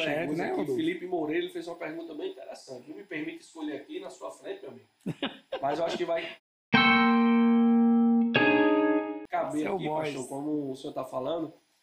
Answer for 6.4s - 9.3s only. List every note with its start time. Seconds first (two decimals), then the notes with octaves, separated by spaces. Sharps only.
6.74 A#3 G5 C6 C#6 E6
8.36 D4 D#4 G#4 C#5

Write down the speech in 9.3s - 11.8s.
caber aqui, boys. pastor, como o senhor está falando.